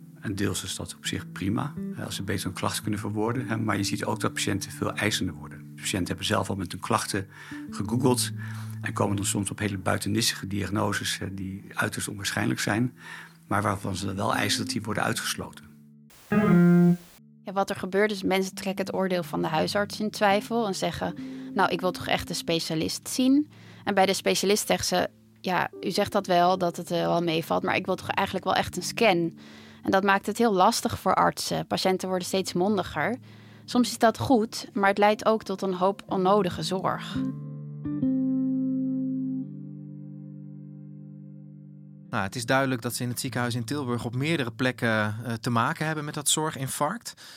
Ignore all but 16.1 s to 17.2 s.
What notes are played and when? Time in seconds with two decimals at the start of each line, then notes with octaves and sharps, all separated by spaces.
16.32 G#3
16.37 A3
16.42 G#3
16.48 F3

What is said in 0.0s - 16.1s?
En deels is dat op zich prima, als ze beter een klacht kunnen verwoorden. Maar je ziet ook dat patiënten veel eisender worden. De patiënten hebben zelf al met hun klachten gegoogeld. En komen dan soms op hele buitennissige diagnoses die uiterst onwaarschijnlijk zijn. Maar waarvan ze wel eisen dat die worden uitgesloten.